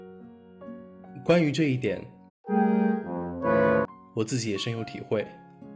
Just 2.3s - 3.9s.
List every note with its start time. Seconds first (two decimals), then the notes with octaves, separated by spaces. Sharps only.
2.48 G3 A3 G#4 A#4 G5
3.03 F2
3.42 A1 D#2 F3 A3 B4 C#5